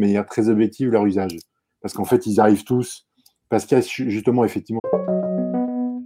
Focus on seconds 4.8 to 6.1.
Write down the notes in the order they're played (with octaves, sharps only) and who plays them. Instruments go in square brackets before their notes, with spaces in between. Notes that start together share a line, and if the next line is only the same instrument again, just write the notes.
[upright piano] C5
[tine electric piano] F#3 [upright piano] C#5
[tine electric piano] F#3 [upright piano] D#5
[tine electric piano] F#3 [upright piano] D#5
[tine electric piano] B3
B3
B3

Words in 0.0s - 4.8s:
manière très objective leur usage. Parce qu'en fait, ils arrivent tous parce qu'il y a justement effectivement